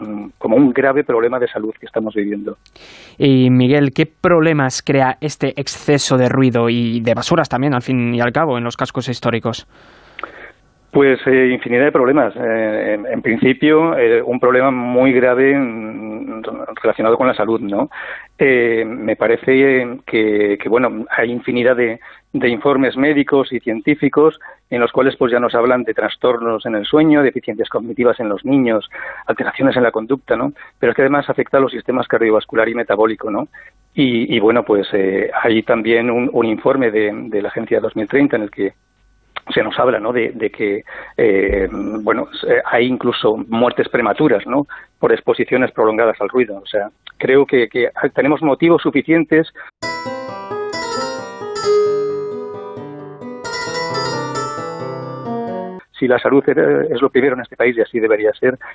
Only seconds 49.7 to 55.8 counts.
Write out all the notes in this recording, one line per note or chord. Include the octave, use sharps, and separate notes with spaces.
E4 B4
C4
G3
G#4
E4 B4
A#4
A4
C4 A#4
G3
G#4
A4
G3 G#4
D3
G2
B3
G3
D3
G2
B3
A3 A#4
B4
A#4
E3
B4
C3 A4
A#4
D4
A3 A4
E3
C3
D4
A#3
F#3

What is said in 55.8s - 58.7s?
si la salud es lo primero en este país y así debería ser